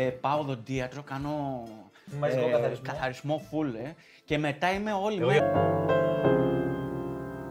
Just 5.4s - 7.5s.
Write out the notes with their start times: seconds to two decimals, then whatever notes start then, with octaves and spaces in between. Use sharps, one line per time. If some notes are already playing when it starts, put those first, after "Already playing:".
Already playing: G1 G2 E3 C5 C#5 E5 F5
5.54 G1 G2 E3 C#5 F5
5.89 C5 E5
6.24 C#2 C3 F3 G#4 C5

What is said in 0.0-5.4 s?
πάω οδοντίατρο, κάνω Μαζικό καθαρισμό. καθαρισμό full, ε, και μετά είμαι όλη Εγώ γι' μέρα.